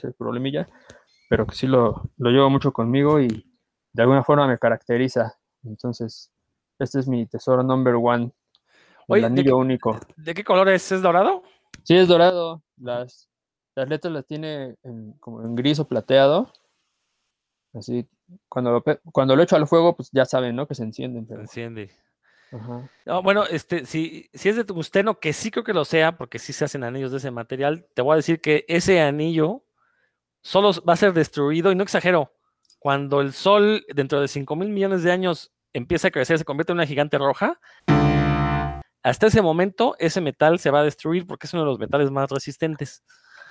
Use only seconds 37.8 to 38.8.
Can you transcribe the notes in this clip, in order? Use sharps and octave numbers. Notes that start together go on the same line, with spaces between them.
C#2 D3